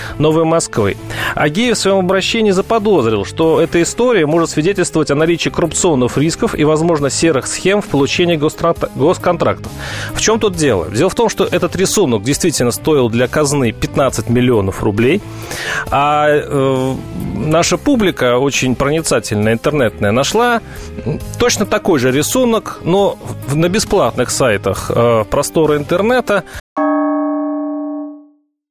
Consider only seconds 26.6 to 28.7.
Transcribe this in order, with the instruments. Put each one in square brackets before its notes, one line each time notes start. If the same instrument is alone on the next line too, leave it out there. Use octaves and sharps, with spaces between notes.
[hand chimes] D4 D#5 G5 A#5 C#6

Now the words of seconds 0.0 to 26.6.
«Новой Москвы». Агеев в своем обращении заподозрил, что эта история может свидетельствовать о наличии коррупционных рисков и, возможно, серых схем в получении госконтрактов. В чем тут дело? Дело в том, что этот рисунок действительно стоил для казны 15 миллионов рублей, а наша публика, очень проницательная, интернетная, нашла точно такой же рисунок, но на бесплатных сайтах э, простора интернета,